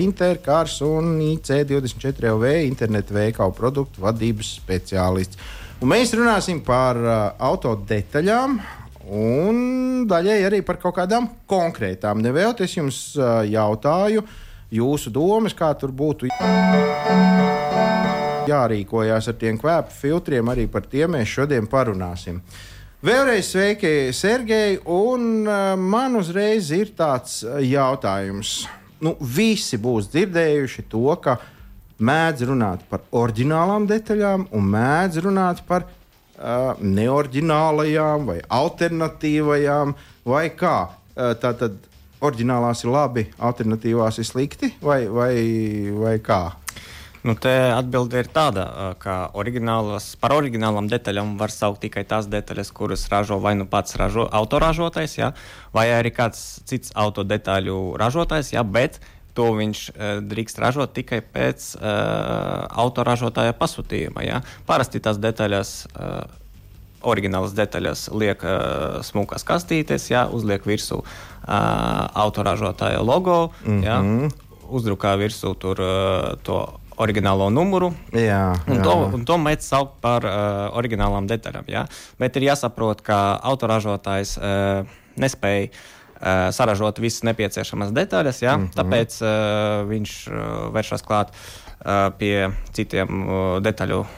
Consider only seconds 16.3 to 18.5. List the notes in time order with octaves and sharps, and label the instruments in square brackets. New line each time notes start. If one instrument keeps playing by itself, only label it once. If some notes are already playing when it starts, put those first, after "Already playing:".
Already playing: [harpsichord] F#5 B5
F#3 A3
D3
F#3 A3
D3
F#3 A3
D3